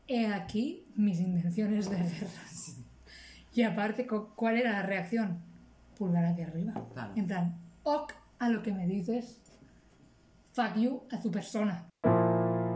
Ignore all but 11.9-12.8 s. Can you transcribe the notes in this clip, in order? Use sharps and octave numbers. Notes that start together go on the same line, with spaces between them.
A#2 F3 A#3 E4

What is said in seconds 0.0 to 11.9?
He aquí mis intenciones de guerra. Y aparte, cu- ¿cuál era la reacción? Pulgar hacia arriba. Claro. En plan, ok a lo que me dices. Fuck you a tu persona.